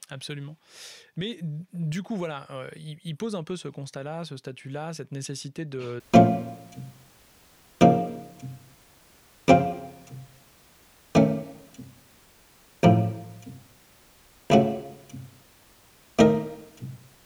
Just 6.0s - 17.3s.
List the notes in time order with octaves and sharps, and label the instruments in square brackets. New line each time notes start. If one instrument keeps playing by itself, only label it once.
[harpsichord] A#2 F3 A3 C#4 F4
C#3 F3 A#3 D#4
F2 C#3 F3 C4 F4
D#3 A3 C#4
A1 A2 F3
C#2 C#3 A3 C#4 F#4
D#3 A3 D#4 A#4 D#5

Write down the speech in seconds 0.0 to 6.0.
Absolument. Mais du coup, voilà, euh, il, pose un peu ce constat-là, ce statut-là, cette nécessité de-